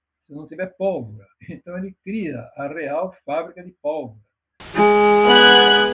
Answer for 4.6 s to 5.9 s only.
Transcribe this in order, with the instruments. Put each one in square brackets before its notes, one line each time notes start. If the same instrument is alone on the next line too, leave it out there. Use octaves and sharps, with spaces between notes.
[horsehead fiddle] G#3
[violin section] B3 F#6 G#6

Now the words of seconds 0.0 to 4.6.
se não tiver pólvora. Então, ele cria a Real Fábrica de Pólvora.